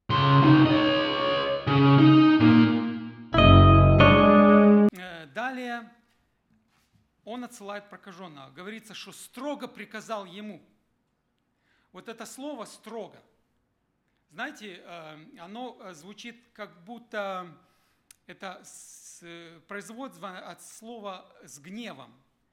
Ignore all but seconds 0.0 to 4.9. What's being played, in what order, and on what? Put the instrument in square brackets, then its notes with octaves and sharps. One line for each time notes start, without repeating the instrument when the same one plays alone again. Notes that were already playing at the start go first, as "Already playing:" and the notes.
[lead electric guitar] C#3 C6
C3 D#4
C#5 D#5
C#3
D#4
A#2 A#3
[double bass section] F#1 [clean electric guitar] E4 D#5
[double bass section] G#3 [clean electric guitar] D4 C#5 D#5